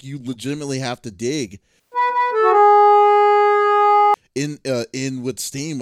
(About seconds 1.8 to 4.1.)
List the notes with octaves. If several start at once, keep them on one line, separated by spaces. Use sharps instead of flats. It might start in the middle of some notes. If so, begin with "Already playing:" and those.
B4
B4
A4
F#4
G#4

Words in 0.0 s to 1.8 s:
you legitimately have to dig